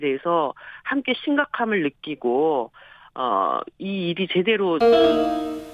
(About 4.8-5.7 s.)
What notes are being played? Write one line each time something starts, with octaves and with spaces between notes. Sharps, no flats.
A#3
E4
D#4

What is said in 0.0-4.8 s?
대해서 함께 심각함을 느끼고 어, 이 일이 제대로